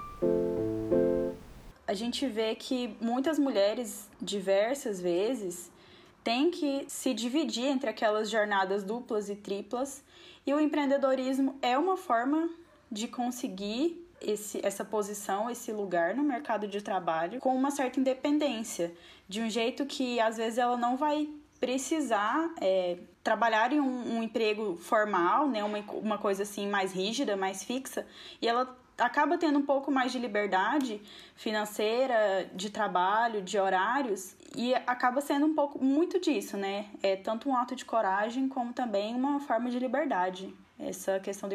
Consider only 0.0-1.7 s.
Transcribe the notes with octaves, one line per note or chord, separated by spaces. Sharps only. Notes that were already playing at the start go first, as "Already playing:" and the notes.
Already playing: D6
F3 A3 C4
A2
F3 A3 C4